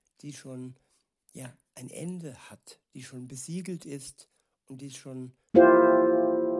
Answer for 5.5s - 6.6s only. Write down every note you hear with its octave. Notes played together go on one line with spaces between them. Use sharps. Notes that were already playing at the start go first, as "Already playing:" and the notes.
A#3 E4 F4 G4 C5